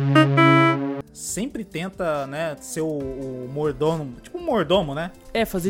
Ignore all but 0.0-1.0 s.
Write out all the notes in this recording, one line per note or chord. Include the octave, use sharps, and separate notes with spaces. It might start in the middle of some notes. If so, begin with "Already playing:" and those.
Already playing: C#3
D#4
E4